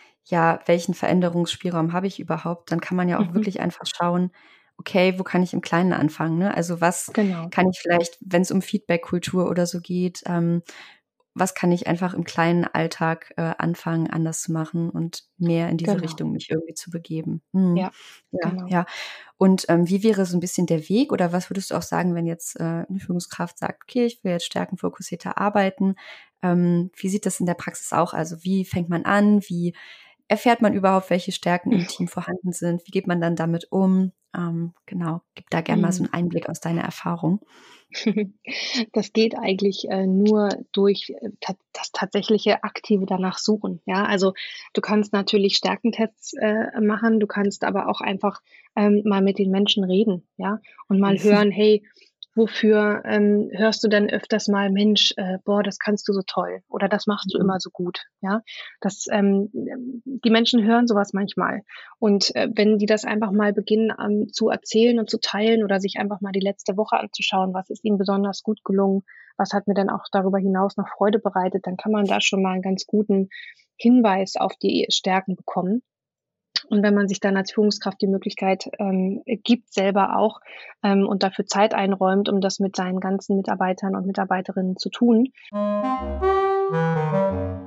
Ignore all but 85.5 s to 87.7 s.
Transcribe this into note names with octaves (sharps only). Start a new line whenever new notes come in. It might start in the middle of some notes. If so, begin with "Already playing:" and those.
G#3
C4
C#2
G4
E3
D#3
G3
F#2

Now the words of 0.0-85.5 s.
ja, welchen Veränderungsspielraum habe ich überhaupt, dann kann man ja auch Mhm. wirklich einfach schauen, okay, wo kann ich im Kleinen anfangen? Ne? Also was Genau. kann ich vielleicht, wenn es um Feedback-Kultur oder so geht, ähm, was kann ich einfach im kleinen Alltag äh, anfangen, anders zu machen und mehr in diese Genau. Richtung mich irgendwie zu begeben. Mhm. Ja, ja, genau. ja. Und ähm, wie wäre so ein bisschen der Weg oder was würdest du auch sagen, wenn jetzt äh, eine Führungskraft sagt, okay, ich will jetzt stärkenfokussierter arbeiten? Ähm, wie sieht das in der Praxis auch? Also wie fängt man an? Wie erfährt man überhaupt, welche Stärken im Team vorhanden sind? Wie geht man dann damit um? Ähm, genau, gib da gerne mal so Mhm. einen Einblick aus deiner Erfahrung. Das geht eigentlich äh, nur durch äh, ta das tatsächliche aktive danach suchen. Ja, also du kannst natürlich Stärkentests äh, machen, du kannst aber auch einfach ähm, mal mit den Menschen reden, ja, und mal Mhm. hören, hey, wofür ähm, hörst du denn öfters mal, Mensch, äh, boah, das kannst du so toll oder das machst du Mhm. immer so gut, ja. Das, ähm, die Menschen hören sowas manchmal und äh, wenn die das einfach mal beginnen ähm, zu erzählen und zu teilen oder sich einfach mal die letzte Woche anzuschauen, was ist ihnen besonders gut gelungen, was hat mir denn auch darüber hinaus noch Freude bereitet, dann kann man da schon mal einen ganz guten Hinweis auf die Stärken bekommen. Und wenn man sich dann als Führungskraft die Möglichkeit ähm, gibt, selber auch ähm, und dafür Zeit einräumt, um das mit seinen ganzen Mitarbeitern und Mitarbeiterinnen zu tun.